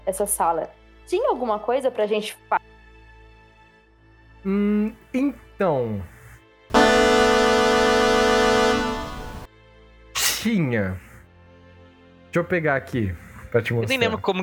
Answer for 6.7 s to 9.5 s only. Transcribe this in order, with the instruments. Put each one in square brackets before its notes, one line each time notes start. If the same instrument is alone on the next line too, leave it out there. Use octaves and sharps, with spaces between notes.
[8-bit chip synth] A3 B3 D4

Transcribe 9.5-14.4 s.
Tinha. Deixa eu pegar aqui pra te Eu mostrar. nem lembro como